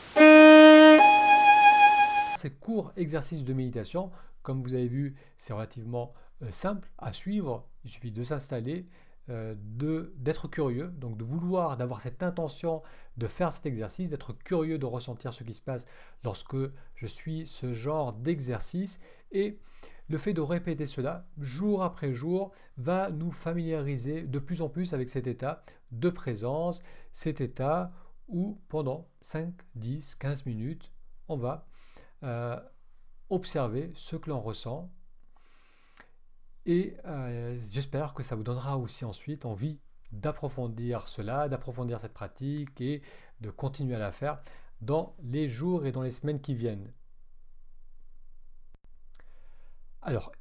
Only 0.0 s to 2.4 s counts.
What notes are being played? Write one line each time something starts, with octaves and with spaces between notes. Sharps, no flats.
D#4
G#5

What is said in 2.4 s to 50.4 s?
ces courts exercices de méditation. Comme vous avez vu, c'est relativement euh, simple à suivre. Il suffit de s'installer, d'être curieux, donc de vouloir, d'avoir cette intention de faire cet exercice, d'être curieux de ressentir ce qui se passe lorsque je suis ce genre d'exercice. Et le fait de répéter cela jour après jour va nous familiariser de plus en plus avec cet état de présence, cet état où pendant 5, 10, 15 minutes, on va euh, observer ce que l'on ressent. Et euh, j'espère que ça vous donnera aussi ensuite envie d'approfondir cela, d'approfondir cette pratique et de continuer à la faire dans les jours et dans les semaines qui viennent. Alors,